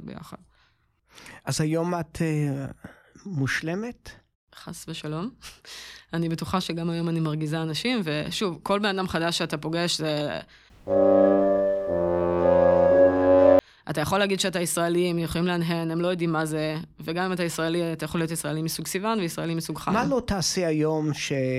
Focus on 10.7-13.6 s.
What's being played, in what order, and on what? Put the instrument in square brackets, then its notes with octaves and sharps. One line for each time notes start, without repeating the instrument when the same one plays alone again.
[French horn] G2 [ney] C#5
[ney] D5
[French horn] F2
[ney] D5
C#5
[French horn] F#2
[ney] D5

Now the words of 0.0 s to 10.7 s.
ביחד. אז היום את uh, מושלמת? חס ושלום. אני בטוחה שגם היום אני מרגיזה אנשים, ושוב, כל בן אדם חדש שאתה פוגש, זה...